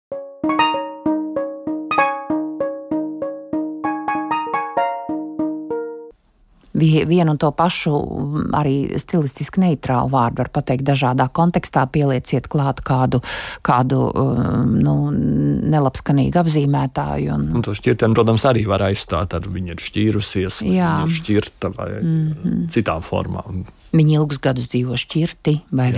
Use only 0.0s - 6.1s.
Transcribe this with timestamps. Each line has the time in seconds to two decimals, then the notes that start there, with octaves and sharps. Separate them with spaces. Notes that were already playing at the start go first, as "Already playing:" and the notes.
0.12 C#5
0.44 D#4
0.49 C#6
0.59 A#5 D#6
0.74 C#5
1.06 D#4
1.36 C#5
1.67 D#4
1.91 D#6
1.98 C#5 G#5 C#6
2.30 D#4
2.60 C#5
2.91 D#4
3.22 C#5
3.53 D#4
3.84 D#4 G#5 C#6
4.08 G#5 C#6
4.15 D#4
4.31 A#5 D#6
4.47 A#4
4.54 G#5 C#6
4.77 C#5 F5 A#5
5.09 D#4
5.39 D#4
5.71 A#4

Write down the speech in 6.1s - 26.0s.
Vie- Vienu un to pašu mm, arī stilistiski neitrālu vārdu var pateikt dažādā kontekstā. Pielieciet klāt kādu, kādu um, nu, nelabskanīgu apzīmētāju. Un, Un to šķirteni, protams, arī var aizstāt ar viņu ir šķīrusies, viņa ir šķirta vai mm -hmm. citām formām. Viņi ilgus gadus dzīvo šķirti, vai Jā.